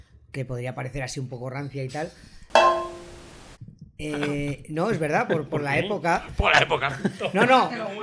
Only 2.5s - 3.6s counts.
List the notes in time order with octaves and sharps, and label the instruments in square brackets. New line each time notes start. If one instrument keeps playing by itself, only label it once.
[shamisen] F3 E5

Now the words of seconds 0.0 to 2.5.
que podría parecer así un poco rancia y tal.